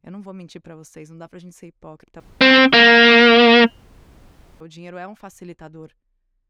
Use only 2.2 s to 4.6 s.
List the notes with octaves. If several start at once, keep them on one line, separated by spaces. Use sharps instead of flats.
C4
A#3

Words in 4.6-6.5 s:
O dinheiro é um facilitador.